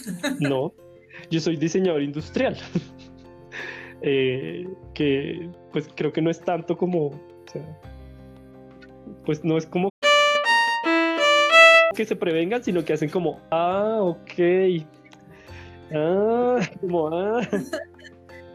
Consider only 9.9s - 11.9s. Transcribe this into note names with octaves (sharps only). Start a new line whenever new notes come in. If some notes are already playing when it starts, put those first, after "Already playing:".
D5
A#5
E4
D5
E5